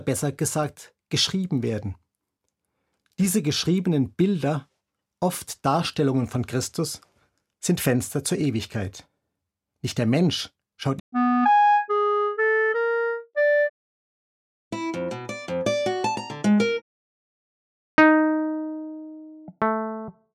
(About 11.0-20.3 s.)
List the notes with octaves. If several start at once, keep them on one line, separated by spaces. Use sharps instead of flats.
B3
G#5
G#4
A4
A#4
D5
E4
F2
B2
D5
F2
D5
F#4
A5
A#5
D3
G#3
A#4
D#4
A3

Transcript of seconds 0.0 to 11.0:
besser gesagt geschrieben werden. Diese geschriebenen Bilder, oft Darstellungen von Christus, sind Fenster zur Ewigkeit. Nicht der Mensch schaut